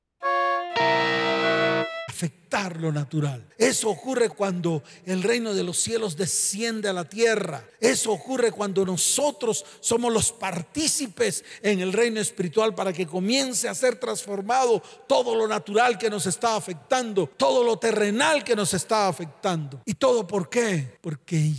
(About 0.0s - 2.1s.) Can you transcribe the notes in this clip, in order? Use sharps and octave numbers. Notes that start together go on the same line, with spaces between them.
F4 C#5
E4 A#4 E5 A#5
F#4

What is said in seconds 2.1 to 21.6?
afectar lo natural. Eso ocurre cuando el reino de los cielos desciende a la tierra. Eso ocurre cuando nosotros somos los partícipes en el reino espiritual para que comience a ser transformado todo lo natural que nos está afectando, todo lo terrenal que nos está afectando. ¿Y todo por qué? Porque